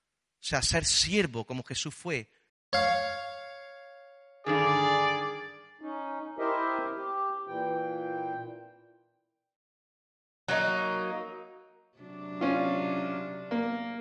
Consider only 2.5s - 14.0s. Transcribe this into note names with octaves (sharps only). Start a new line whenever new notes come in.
C#5 F5
G2 D3 D#3 G#4 D5
C#4 D#4
E4 G4 A#4 C5 D#5 E5
G4
A#2 E3 G5
F#3 A#3 D#4
C3 F#3 D4
C#4 F4
A#3